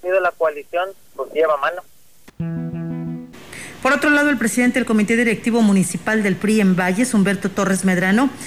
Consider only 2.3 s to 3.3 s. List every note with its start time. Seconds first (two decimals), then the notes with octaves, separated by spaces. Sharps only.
2.40 E3
2.56 B3
2.73 E3
2.90 B3
3.07 B3